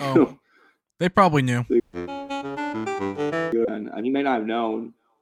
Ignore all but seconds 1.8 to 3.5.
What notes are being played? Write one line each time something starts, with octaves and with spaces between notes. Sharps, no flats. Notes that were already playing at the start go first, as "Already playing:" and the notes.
F2
C#4
C#4
C#3
D4
A2
G4
G2
D3
E3